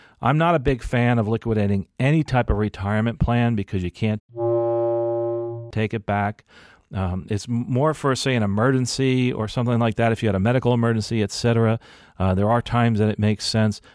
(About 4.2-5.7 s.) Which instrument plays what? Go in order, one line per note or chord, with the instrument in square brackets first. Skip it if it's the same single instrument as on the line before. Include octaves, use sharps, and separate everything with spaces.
[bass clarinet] A#2